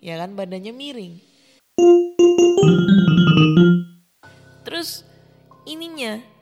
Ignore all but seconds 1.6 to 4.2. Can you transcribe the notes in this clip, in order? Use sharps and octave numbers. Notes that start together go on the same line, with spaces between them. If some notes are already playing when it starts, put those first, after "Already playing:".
F4
F4
F4
G4
D#3
F3
F3
G3
F3
D#3
F3
D#3
D#3
F3